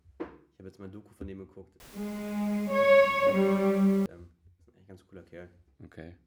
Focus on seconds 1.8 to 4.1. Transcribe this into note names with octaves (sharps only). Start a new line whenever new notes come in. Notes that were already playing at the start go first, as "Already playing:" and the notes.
G#3
C#5
G3